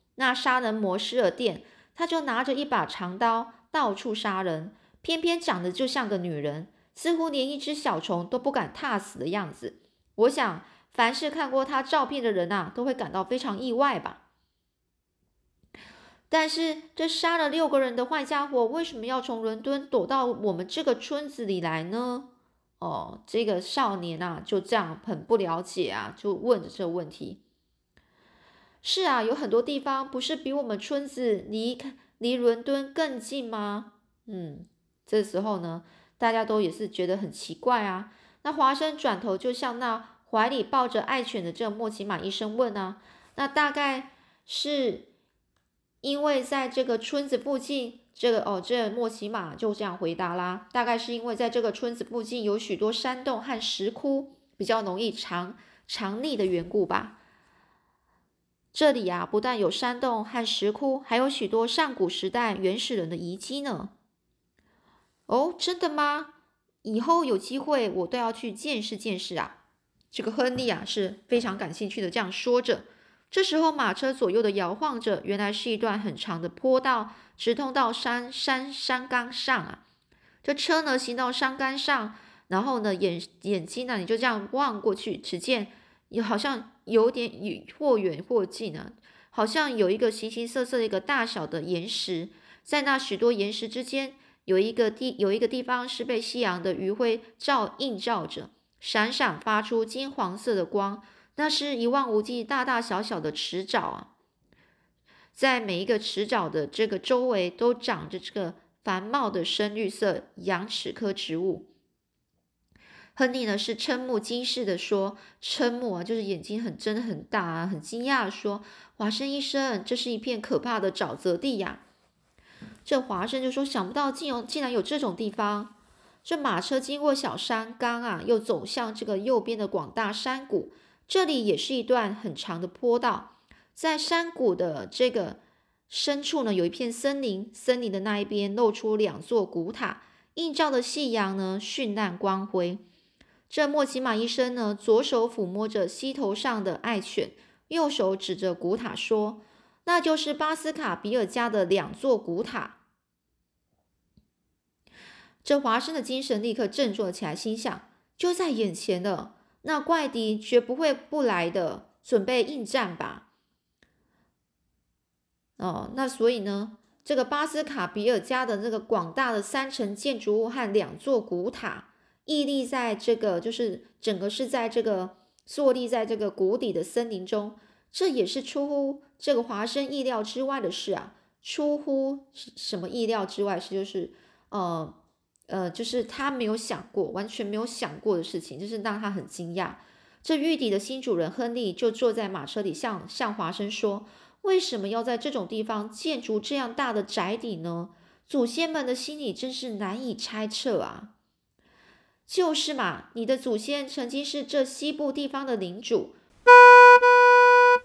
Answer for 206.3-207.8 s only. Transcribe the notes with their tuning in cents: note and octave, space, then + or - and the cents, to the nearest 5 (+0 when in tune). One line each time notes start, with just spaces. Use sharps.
B4 -10
B4 -10